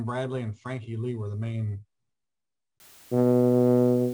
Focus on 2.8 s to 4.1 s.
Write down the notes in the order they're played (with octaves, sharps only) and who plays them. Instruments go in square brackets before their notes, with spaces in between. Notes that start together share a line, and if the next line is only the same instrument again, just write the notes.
[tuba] B2